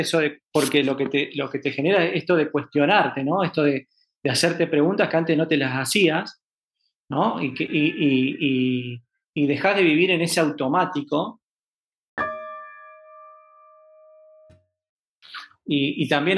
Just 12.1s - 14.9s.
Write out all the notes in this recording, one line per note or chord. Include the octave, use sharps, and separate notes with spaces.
D#5 D6 G#6 A6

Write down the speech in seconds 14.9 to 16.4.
Y, y también